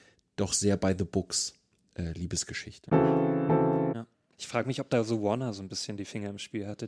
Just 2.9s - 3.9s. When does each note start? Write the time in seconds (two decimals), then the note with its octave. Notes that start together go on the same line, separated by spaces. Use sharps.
2.91 C#3 E3 C4 F#4 A4
3.49 C#3 E3 C4 F#4 A4